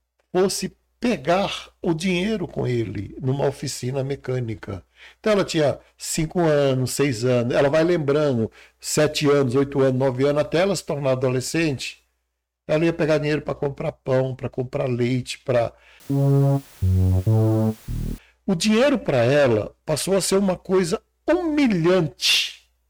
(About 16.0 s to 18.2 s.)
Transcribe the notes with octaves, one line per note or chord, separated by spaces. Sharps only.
C#3
F#2
A2
D#1